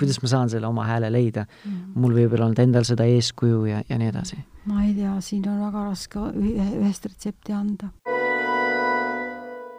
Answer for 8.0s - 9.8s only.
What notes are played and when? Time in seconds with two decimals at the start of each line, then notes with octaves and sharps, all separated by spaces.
8.07 D2 A#3 B3 B4 B5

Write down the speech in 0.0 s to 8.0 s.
kuidas ma saan selle oma hääle leida mm. -hmm. mul võib-olla olnud endal seda eeskuju ja, ja nii edasi. ma ei tea, siin on väga raske ühe, ühest retsepti anda